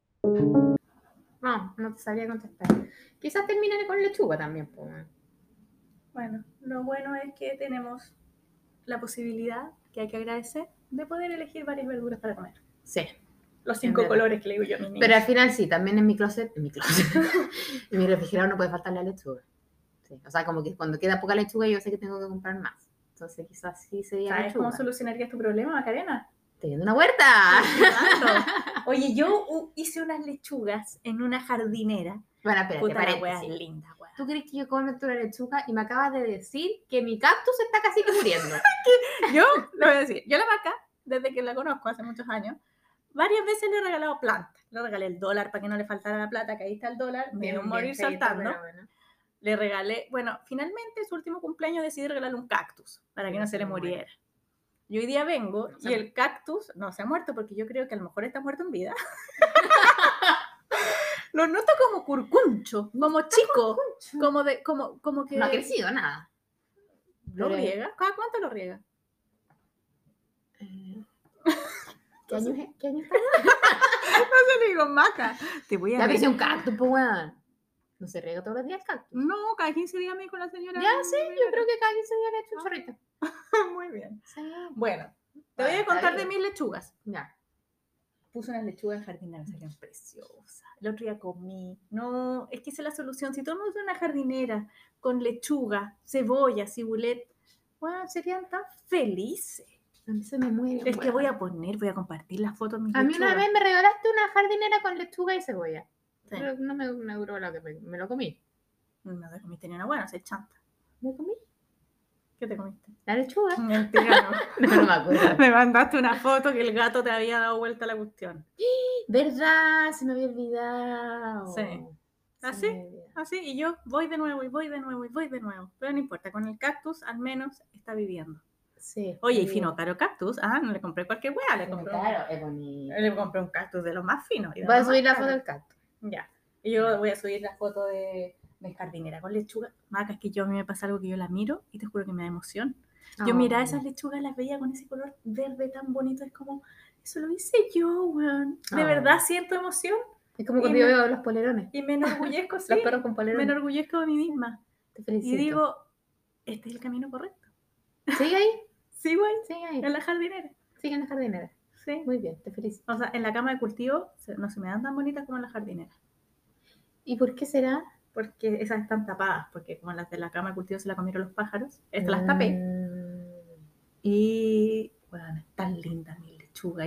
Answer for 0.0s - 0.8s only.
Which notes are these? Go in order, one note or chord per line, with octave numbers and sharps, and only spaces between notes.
G#3
D3
C#4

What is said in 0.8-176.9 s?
No, no te sabría contestar. Quizás termine con lechuga también, pues. Bueno, lo bueno es que tenemos la posibilidad, que hay que agradecer, de poder elegir varias verduras para comer. Sí. Los cinco colores que le digo yo a mis niños. Pero al final sí, también en mi closet, en mi closet, en mi refrigerador no puede faltar la lechuga. Sí, O sea, como que cuando queda poca lechuga yo sé que tengo que comprar más. Entonces quizás sí sería ¿Sabes lechuga. cómo solucionarías tu problema, Macarena? Teniendo una huerta. Oye, yo hice unas lechugas en una jardinera. Bueno, espérate, Puta, la linda, wea. ¿Tú crees que yo como una lechuga y me acabas de decir que mi cactus está casi que muriendo? Yo, lo voy a decir, yo la vaca, desde que la conozco hace muchos años, varias veces le he regalado plantas. Le regalé el dólar para que no le faltara la plata, que ahí está el dólar, me dio morir feito, saltando. bueno. Le regalé, bueno, finalmente su último cumpleaños decidí regalarle un cactus para que no se le muriera. Y hoy día vengo No y el cactus no se ha muerto porque yo creo que a lo mejor está muerto en vida. Lo noto como curcuncho, como chico, como de, como, como que No ha crecido nada. lo riega. ¿Cada cuánto lo riega? Eh, ¿Qué año es? ¿Qué año está? No se digo maca. Te voy a Ya un cactus, pues weón. No se riega todos los días el cactus. No, cada 15 días me dijo la señora. Ya sí, yo creo que cada 15 días le echo un chorrito. Muy bien. Sí. Bueno, te voy Ah, a contar de mis lechugas. Ya. Puse unas lechugas en jardinera, salieron preciosas. El otro día comí. No, es que esa es la solución. Si todo el mundo tiene una jardinera con lechuga, cebolla, cibulet, bueno, serían tan felices. A mí se me muere. Es que voy a poner, voy a compartir las fotos mis A mí una vez me regalaste una jardinera con lechuga y cebolla. Sí. Pero no me, me duró lo que me, me lo comí. No te comiste ni una buena, se chanta. ¿Me comí? ¿Qué te comiste? La lechuga. Mentira, no. No, no me acuerdo. Me mandaste una foto que el gato te había dado vuelta a la cuestión. ¿Verdad? Se me había olvidado. Sí. Se ¿Ah, me sí? había olvidado. Así, y yo voy de nuevo y voy de nuevo y voy de nuevo. Pero no importa, con el cactus al menos está viviendo. Sí. Oye, y fino, caro cactus. Ah, no le compré cualquier weá, le compré, Claro, es bonito. le compré un cactus de los más finos. y de Voy a subir la foto del cactus. Ya. Y yo voy a subir la foto de mi jardinera con lechuga. Maca, es que yo a mí me pasa algo que yo la miro y te juro que me da emoción. Yo Oh. miraba esas lechugas, las veía con ese color verde tan bonito. Es como, eso lo hice yo, weón. De Oh. verdad siento emoción Es como y cuando me- yo veo los polerones. y me enorgullezco, sí. Los perros con Me polerones. enorgullezco de mí misma. Te Y felicito. digo, este es el camino correcto. Sigue ahí. Sí, güey. Sigue ahí. En la jardinera. Sigue en la jardinera. Sí. Muy bien, te felicito. O sea, en la cama de cultivo no se me dan tan bonitas como en la jardinera. ¿Y por qué será? Porque esas están tapadas, porque como las de la cama de cultivo se la comieron los pájaros, estas las tapé. Mm. Y, bueno, tan linda mi lechuga.